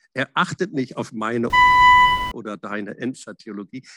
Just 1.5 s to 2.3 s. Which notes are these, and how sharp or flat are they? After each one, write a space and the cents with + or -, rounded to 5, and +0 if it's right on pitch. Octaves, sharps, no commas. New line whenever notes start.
B5 +15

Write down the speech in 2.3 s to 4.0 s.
oder deine Endzeittheologie.